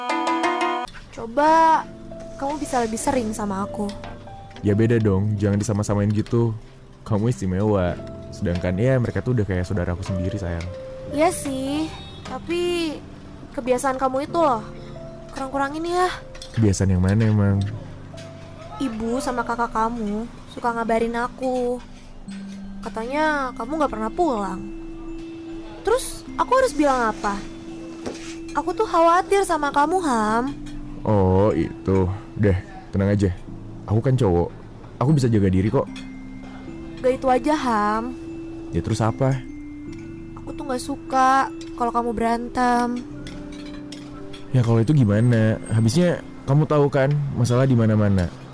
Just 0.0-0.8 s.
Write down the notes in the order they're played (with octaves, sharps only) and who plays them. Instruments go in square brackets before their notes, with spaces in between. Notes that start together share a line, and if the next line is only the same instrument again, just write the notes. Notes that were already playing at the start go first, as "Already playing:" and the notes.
Already playing: [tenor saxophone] B3
[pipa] D4 E4
D4 E4
D#4 F4
D#4 F4